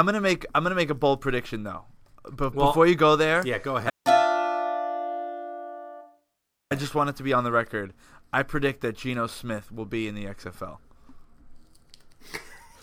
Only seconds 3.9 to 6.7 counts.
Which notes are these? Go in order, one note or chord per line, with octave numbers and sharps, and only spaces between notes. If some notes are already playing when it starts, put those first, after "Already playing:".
D4 F4 E5